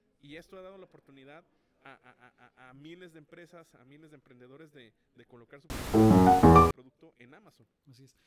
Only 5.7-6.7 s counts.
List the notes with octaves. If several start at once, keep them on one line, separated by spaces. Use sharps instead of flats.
A2
F#2
F#5
E2
D6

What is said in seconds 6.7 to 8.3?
producto en Amazon. Así es.